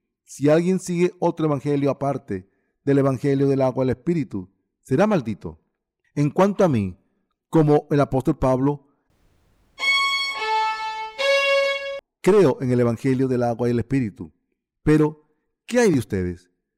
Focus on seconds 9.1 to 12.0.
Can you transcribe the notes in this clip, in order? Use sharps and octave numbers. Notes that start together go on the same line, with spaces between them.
C#6
A4
C#5